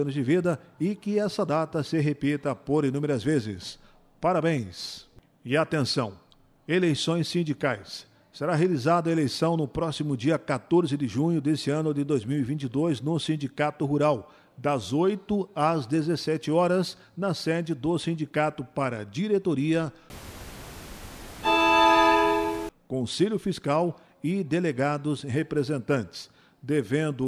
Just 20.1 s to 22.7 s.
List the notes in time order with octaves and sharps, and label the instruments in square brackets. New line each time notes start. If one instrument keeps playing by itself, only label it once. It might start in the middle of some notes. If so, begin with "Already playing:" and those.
[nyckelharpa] E4 G#4 [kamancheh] A5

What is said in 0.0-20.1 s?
anos de vida e que essa data se repita por inúmeras vezes. Parabéns! E atenção! Eleições sindicais. Será realizada a eleição no próximo dia 14 de junho desse ano de 2022 no Sindicato Rural, das 8 às 17 horas, na sede do sindicato para diretoria,